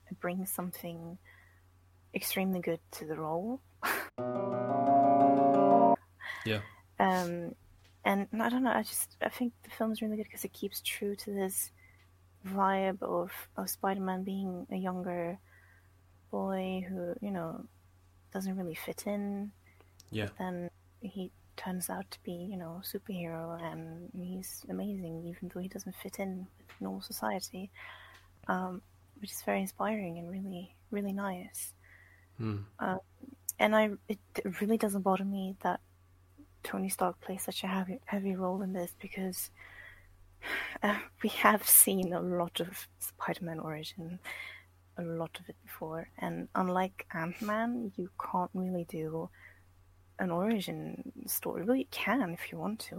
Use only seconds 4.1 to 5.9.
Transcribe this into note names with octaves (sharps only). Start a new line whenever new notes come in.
B2
G3
B2
C#3
C#3
G3
C#3
C#3
G3
A#3